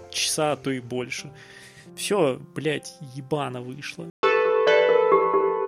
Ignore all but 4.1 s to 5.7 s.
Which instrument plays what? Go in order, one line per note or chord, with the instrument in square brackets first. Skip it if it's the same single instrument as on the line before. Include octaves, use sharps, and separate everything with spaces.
[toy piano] G4 [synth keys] A4 B4
[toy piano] G4
[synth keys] A4 B4 [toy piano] D5
[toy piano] A#4
G4
G4